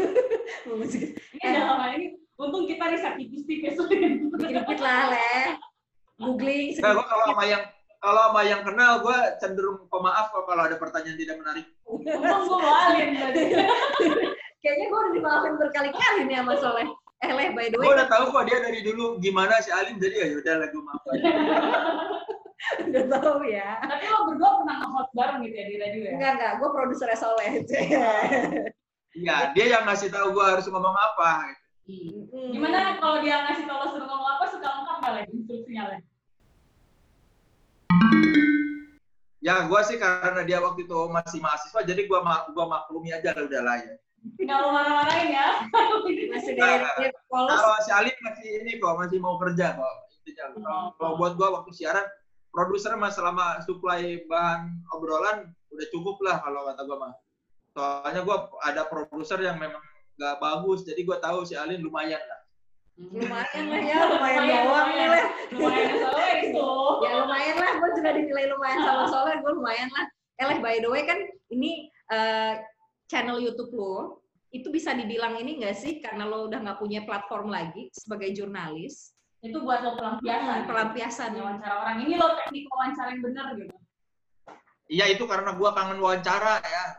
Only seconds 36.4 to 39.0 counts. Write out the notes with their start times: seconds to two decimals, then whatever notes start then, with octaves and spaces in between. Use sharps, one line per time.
37.90 F3
38.01 A3
38.12 D#4
38.23 D#4
38.34 D4